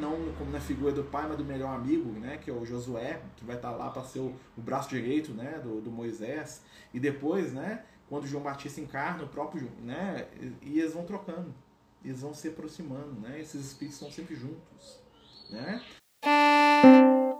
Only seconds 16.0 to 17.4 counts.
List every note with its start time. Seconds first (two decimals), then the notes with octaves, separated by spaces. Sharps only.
16.24 D4
16.84 C4